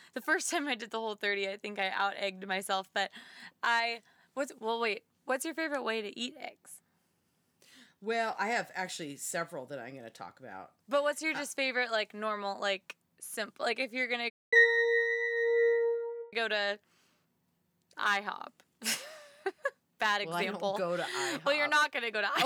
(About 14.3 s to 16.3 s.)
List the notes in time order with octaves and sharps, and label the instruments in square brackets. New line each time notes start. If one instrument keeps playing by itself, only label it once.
[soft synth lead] A#4 [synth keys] A#6 B6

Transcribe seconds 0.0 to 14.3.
The first time I did the whole 30, I think I out egged myself, but I what's well wait, what's your favorite way to eat eggs? Well, I have actually several that I'm going to talk about. But what's your Uh, just favorite like normal like simple like if you're going to